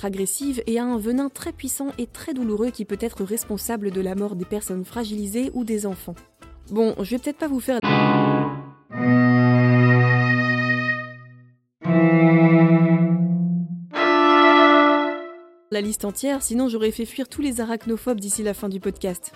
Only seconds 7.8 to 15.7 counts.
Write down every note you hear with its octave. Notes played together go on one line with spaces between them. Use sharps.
C#2 D3 G#3 F#4 B4
B2 D#5
E3 F3
D4 F4 E5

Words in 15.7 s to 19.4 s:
la liste entière, sinon j'aurais fait fuir tous les arachnophobes d'ici la fin du podcast,